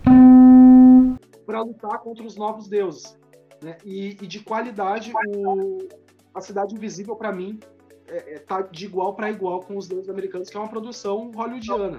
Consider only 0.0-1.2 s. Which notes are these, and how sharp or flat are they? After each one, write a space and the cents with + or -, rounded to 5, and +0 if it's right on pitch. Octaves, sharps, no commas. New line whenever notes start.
C4 -45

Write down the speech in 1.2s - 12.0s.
para lutar contra os novos deuses. Né? E, e, de qualidade, o, a Cidade Invisível, para mim, é, é, tá de igual para igual com os deuses americanos, que é uma produção hollywoodiana.